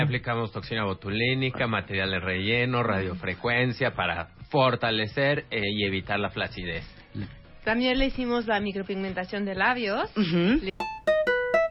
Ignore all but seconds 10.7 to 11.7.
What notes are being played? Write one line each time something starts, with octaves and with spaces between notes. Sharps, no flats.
A5
D#5
B4
E5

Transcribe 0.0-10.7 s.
aplicamos toxina botulínica, material de relleno, radiofrecuencia para fortalecer eh, y evitar la flacidez. También le hicimos la micropigmentación de labios, le